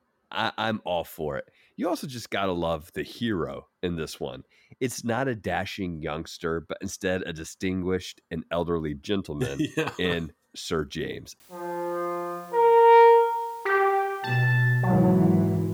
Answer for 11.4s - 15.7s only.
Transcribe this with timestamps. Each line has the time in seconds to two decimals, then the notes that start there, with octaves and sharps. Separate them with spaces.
11.51 F3
12.54 A#4
13.65 G4
14.24 B2 A5
14.83 G#1 E3 F#3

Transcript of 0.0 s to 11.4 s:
I, I'm all for it. You also just gotta love the hero in this one. It's not a dashing youngster, but instead a distinguished and elderly gentleman yeah. in Sir James.